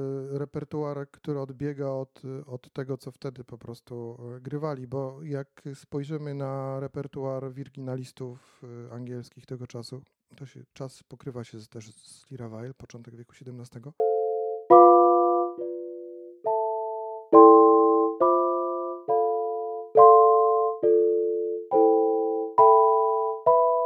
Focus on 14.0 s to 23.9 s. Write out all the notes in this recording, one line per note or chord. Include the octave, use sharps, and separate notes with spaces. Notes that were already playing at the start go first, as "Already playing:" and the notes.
Already playing: A4 C5 F5
F4 B4 F5 B5 D6
F4 B4 D5
A4 E5 A5
E4 A4 D5 G5 C6
F4 C5 E5 B5 D6
F4 A4 D5 F5 B5
A4 D5 F5 C6
F4 A4 D5
E4 A4 C5 G5 B5
A4 E5 G5 B5
B4 E5 B5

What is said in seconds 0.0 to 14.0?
repertuar, który odbiega od, od tego, co wtedy po prostu e, grywali, bo jak spojrzymy na repertuar wirginalistów e, angielskich tego czasu, to się czas pokrywa się też z Lira początek wieku XVII,